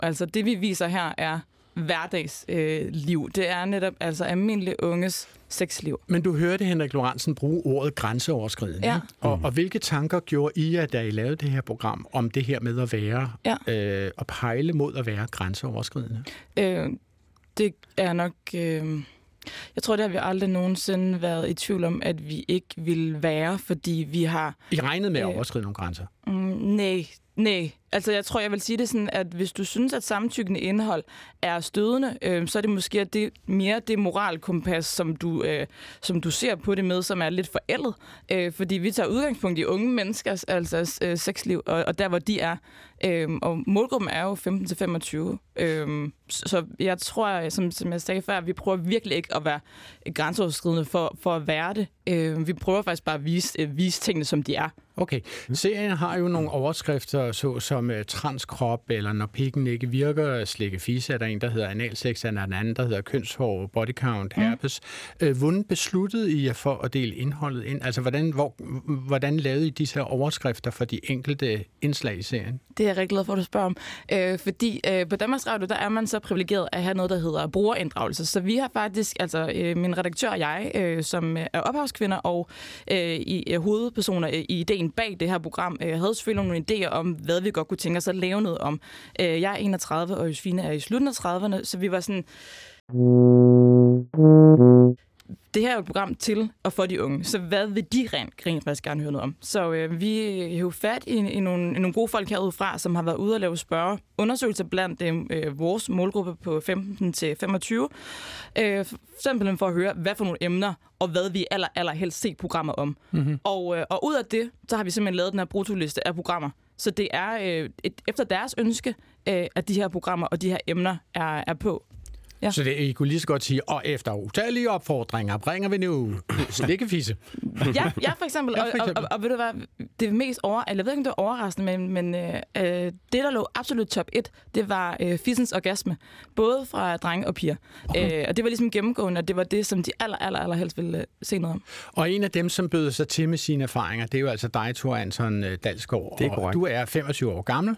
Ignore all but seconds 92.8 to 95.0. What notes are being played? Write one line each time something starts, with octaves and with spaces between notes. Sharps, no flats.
B2
D#3
B2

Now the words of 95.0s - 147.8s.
det her er jo et program til og for de unge, så hvad vil de rent, rent faktisk gerne høre noget om? Så øh, vi har fat i, i, nogle, i nogle gode folk herudefra, som har været ude og lave spørge undersøgelser blandt øh, vores målgruppe på 15 til 25. Øh, simpelthen for at høre, hvad for nogle emner, og hvad vi aller, aller helst set programmer om. Mm-hmm. Og, øh, og ud af det, så har vi simpelthen lavet den her brutoliste af programmer. Så det er øh, et, efter deres ønske, øh, at de her programmer og de her emner er, er på. Ja. Så det, I kunne lige så godt sige, og efter utallige opfordringer bringer vi nu slikkefisse. ja, ja, for eksempel. Ja, for eksempel. Og, og, og, og ved du hvad, det mest over, eller jeg ved ikke, om det er overraskende, men, men øh, det, der lå absolut top 1, det var øh, fissens orgasme. Både fra drenge og piger. Okay. Øh, og det var ligesom gennemgående, og det var det, som de aller, aller, aller helst ville øh, se noget om. Og en af dem, som bød sig til med sine erfaringer, det er jo altså dig, Thor Anton øh, Dalsgaard. Det er korrekt. Du er 25 år gammel.